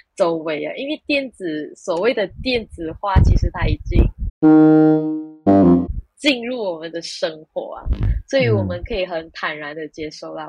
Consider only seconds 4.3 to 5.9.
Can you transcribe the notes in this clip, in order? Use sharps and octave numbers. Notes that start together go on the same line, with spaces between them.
D#3
G2
F2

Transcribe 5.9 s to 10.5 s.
进入我们的生活啊，所以我们可以很坦然的接受啦。